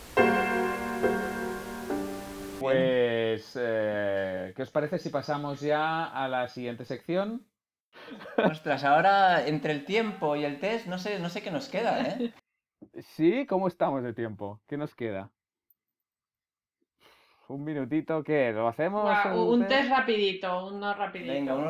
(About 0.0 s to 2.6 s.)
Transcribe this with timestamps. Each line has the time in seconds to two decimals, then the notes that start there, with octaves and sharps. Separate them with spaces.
0.17 G3 A#3 F#4 C5
1.03 G3 A#3 F#4 C5
1.90 G3 D4 G4